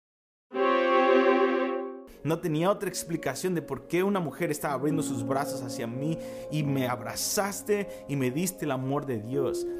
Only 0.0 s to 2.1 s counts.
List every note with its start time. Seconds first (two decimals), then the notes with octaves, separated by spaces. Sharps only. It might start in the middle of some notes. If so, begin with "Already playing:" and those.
0.54 C4 F4 G4 C#5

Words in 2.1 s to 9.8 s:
no tenía otra explicación de por qué una mujer estaba abriendo sus brazos hacia mí y me abrazaste y me diste el amor de Dios.